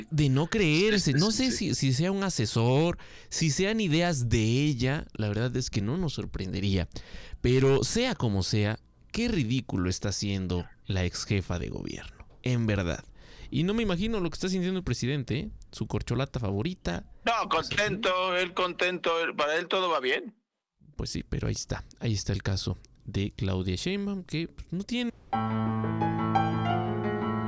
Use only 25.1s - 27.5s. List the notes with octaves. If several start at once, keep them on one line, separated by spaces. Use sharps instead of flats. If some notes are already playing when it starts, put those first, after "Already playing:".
A2 G5
A2
A2
E3
E3 G#5
A2
E3 G5
A2
F5
F3 F#5
G#3
G#3
A2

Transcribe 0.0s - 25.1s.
Eh, de no creerse. no sé si, si, sea un asesor, si sean ideas de ella. La verdad es que no nos sorprendería. Pero sea como sea, qué ridículo está haciendo la ex jefa de gobierno. En verdad. Y no me imagino lo que está sintiendo el presidente, ¿eh? su corcholata favorita. No, contento, él contento, para él todo va bien. Pues sí, pero ahí está, ahí está el caso de Claudia Sheinbaum, que no tiene